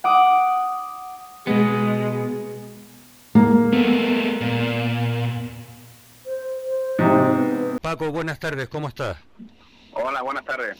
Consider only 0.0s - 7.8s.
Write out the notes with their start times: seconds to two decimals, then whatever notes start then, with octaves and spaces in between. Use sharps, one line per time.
0.04 F#5 D6 D#6
1.47 B2 G#3 B3
3.35 A#3
3.73 G#3 A3 B3
4.41 A#2
6.26 C5
6.67 C5
6.99 G#2 C3
7.33 B3